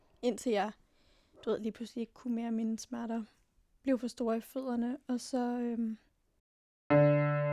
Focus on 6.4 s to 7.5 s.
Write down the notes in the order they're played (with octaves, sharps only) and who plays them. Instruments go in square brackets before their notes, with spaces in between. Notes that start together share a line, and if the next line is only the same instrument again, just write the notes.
[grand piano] D3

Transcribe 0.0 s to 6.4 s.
indtil jeg du ved, lige pludselig ikke kunne mere mine smerter. Blev for store i fødderne, og så øhm,